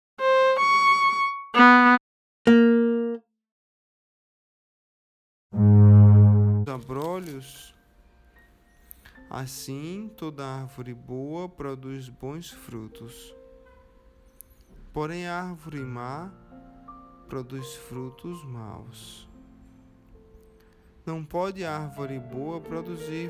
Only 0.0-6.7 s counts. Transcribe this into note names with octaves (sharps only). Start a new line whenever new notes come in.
C5
C#6
B3
A#3
G#2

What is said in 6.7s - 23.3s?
abrolhos? Assim, toda árvore boa produz bons frutos. Porém, a árvore má produz frutos maus. Não pode árvore boa produzir